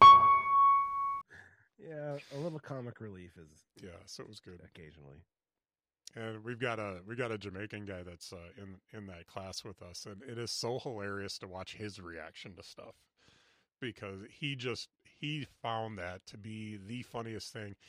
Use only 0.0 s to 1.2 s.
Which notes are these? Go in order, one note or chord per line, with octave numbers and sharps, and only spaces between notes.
C#6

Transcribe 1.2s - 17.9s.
Yeah, a little comic relief is yeah, so it was good occasionally. And we've got a we got a Jamaican guy that's uh, in in that class with us, and it is so hilarious to watch his reaction to stuff because he just he found that to be the funniest thing.